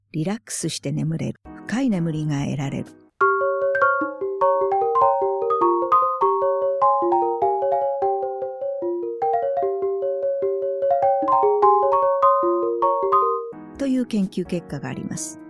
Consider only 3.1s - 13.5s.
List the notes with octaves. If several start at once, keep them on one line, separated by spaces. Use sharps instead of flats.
G4 C#6 F6
C#5
C#5
G6
C5 C#6 F6
D#4
G4
C#5 A#5 C#6
G4
G5
A#4
C6
C#5 G5 A#5
G4
A#4
D#6
F4 A#5 C#6
C5
C6 D#6
C5
G4 A#5 C#6
C#5
C#5
C#5 G#5 C6
F4
G5 A#5
A#4
G4 F5 G#5
C#5
F5 G#5
C#5
G4 G5
C5
C5
C#5
F4
A#4
A#4 G5
F5
C#5
F5
G4
G4
C#5
C#5
G4
C#5
C#5
F5
C#5 G5
D#4
C6
G5 A#5
G#4
G4 G#5 C6
C#5
A#5 C#6
C#5
C#5 C6 D#6
F4
A#4
C#5 A#5 C#6
G4
C6 D#6
A#4